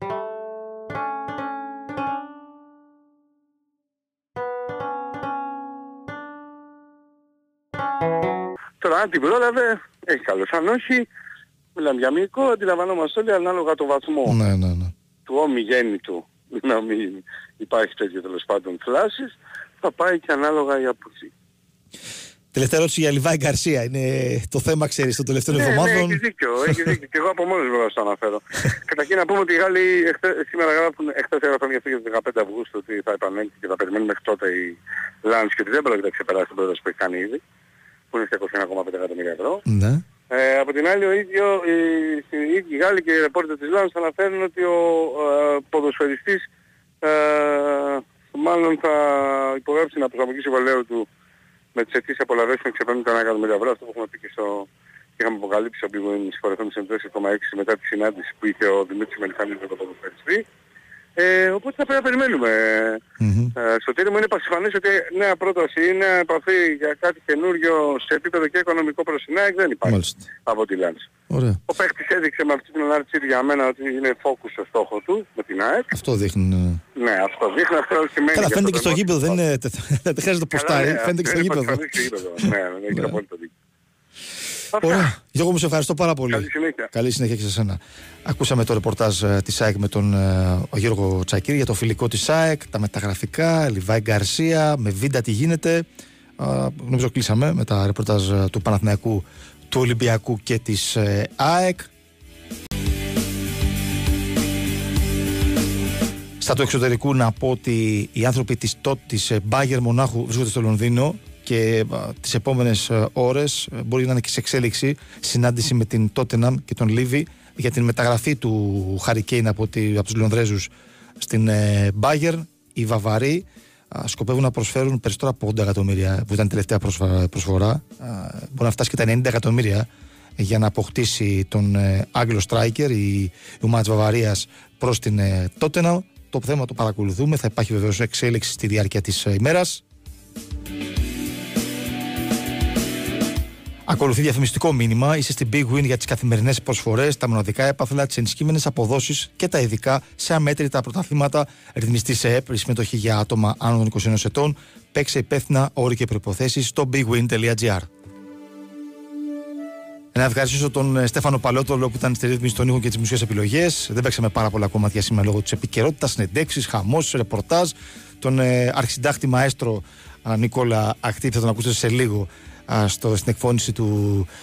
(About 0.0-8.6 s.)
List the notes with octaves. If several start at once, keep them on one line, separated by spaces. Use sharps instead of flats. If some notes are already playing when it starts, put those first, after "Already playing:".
G3
A3
D4
C#4
D4
C#4
D4
C#4
D4
B3
D4
C#4
D4
C#4
D4
C#4 D4
E3
F#3